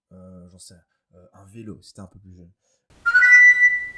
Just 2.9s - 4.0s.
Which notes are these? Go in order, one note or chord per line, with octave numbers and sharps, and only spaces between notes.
F6
F#6
B6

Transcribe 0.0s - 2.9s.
J'en sais un vélo, si un peu plus jeune.